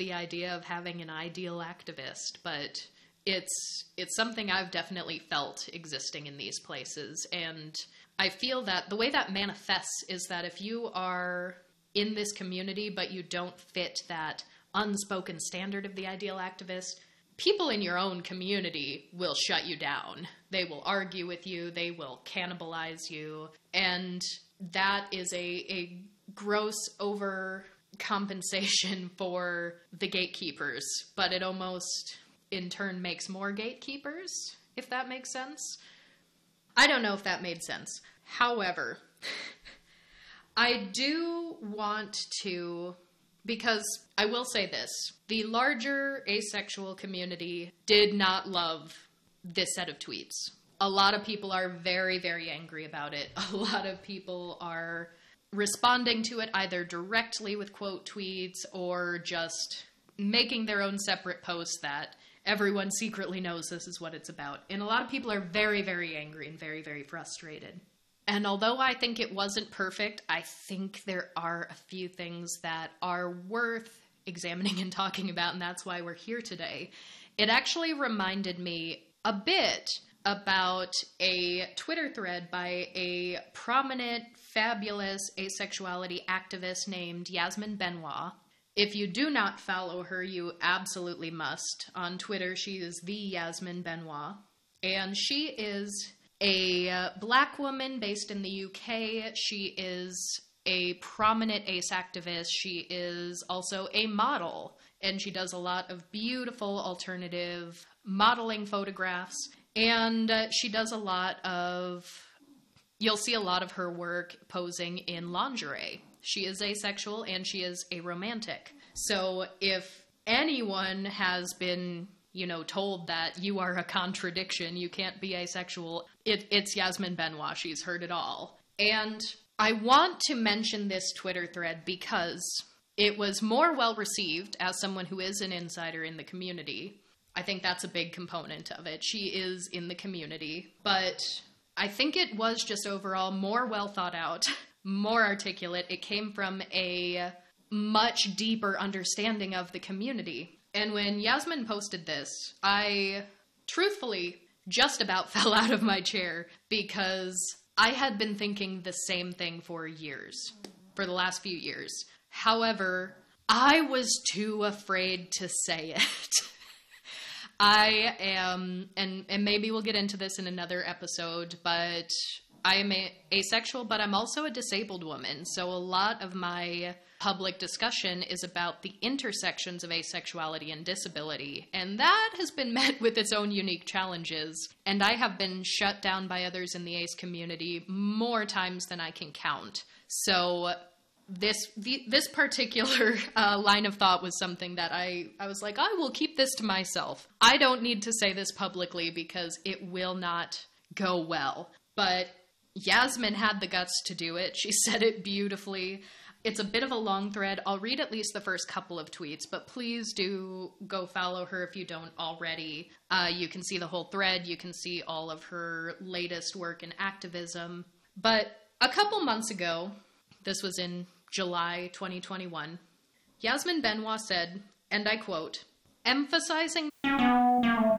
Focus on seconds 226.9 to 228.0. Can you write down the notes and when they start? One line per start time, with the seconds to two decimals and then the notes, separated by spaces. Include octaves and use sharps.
227.04 C#4
227.19 B3
227.63 A#3
227.77 A3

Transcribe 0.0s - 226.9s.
the idea of having an ideal activist. But it's it's something I've definitely felt existing in these places. And I feel that the way that manifests is that if you are in this community but you don't fit that unspoken standard of the ideal activist people in your own community will shut you down. They will argue with you. They will cannibalize you. And that is a a gross over compensation for the gatekeepers but it almost in turn makes more gatekeepers, if that makes sense. I don't know if that made sense. However, I do want to, because I will say this the larger asexual community did not love this set of tweets. A lot of people are very, very angry about it. A lot of people are responding to it either directly with quote tweets or just making their own separate posts that everyone secretly knows this is what it's about. And a lot of people are very, very angry and very, very frustrated. And although I think it wasn't perfect, I think there are a few things that are worth examining and talking about, and that's why we're here today. It actually reminded me a bit about a Twitter thread by a prominent, fabulous asexuality activist named Yasmin Benoit. If you do not follow her, you absolutely must. On Twitter, she is the Yasmin Benoit. And she is a uh, black woman based in the UK. She is a prominent ace activist. She is also a model, and she does a lot of beautiful alternative modeling photographs. And uh, she does a lot of, you'll see a lot of her work posing in lingerie. She is asexual and she is aromantic. So if anyone has been you know, told that you are a contradiction, you can't be asexual. It, it's Yasmin Benoit. She's heard it all. And I want to mention this Twitter thread because it was more well received as someone who is an insider in the community. I think that's a big component of it. She is in the community, but I think it was just overall more well thought out, more articulate. It came from a much deeper understanding of the community. And when Yasmin posted this, I truthfully just about fell out of my chair because I had been thinking the same thing for years, for the last few years. However, I was too afraid to say it. I am, and, and maybe we'll get into this in another episode, but I am a, asexual, but I'm also a disabled woman. So a lot of my public discussion is about the intersections of asexuality and disability. And that has been met with its own unique challenges. And I have been shut down by others in the ace community more times than I can count. So this the, this particular uh, line of thought was something that I I was like I will keep this to myself. I don't need to say this publicly because it will not go well. But Yasmin had the guts to do it. She said it beautifully. It's a bit of a long thread. I'll read at least the first couple of tweets, but please do go follow her if you don't already. Uh, you can see the whole thread. You can see all of her latest work in activism. But a couple months ago, this was in July 2021, Yasmin Benoit said, and I quote, Emphasizing